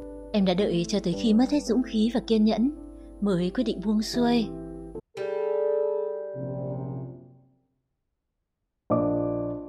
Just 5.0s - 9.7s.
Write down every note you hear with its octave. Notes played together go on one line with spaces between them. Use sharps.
G3 G#4 A4
A#1 F#2 C3
A#1 D4 D#5 D6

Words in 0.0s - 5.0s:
em đã đợi cho tới khi mất hết dũng khí và kiên nhẫn mới quyết định buông xuôi.